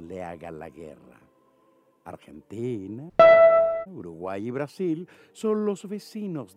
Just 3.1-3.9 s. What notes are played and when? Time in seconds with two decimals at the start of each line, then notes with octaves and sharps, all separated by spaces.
3.19 E5